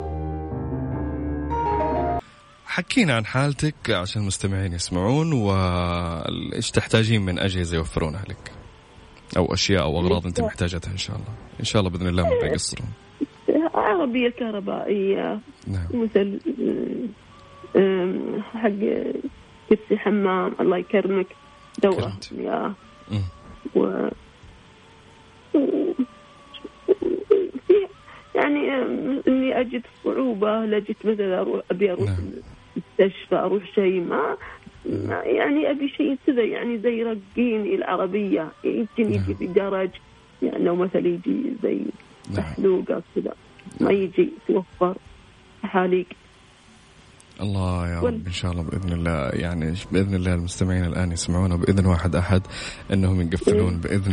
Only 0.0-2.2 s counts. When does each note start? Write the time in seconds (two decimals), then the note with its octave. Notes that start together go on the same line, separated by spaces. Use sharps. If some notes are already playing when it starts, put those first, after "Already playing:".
Already playing: D#2 D#3 G4 G5
0.11 D#3
0.32 D#3
0.51 C2
0.71 C3
0.91 D2
1.11 D3
1.31 D3
1.50 D#3 A#4 A#5
1.65 D2 G#4 G#5
1.80 D#4 D#5
1.91 C3 F4 F5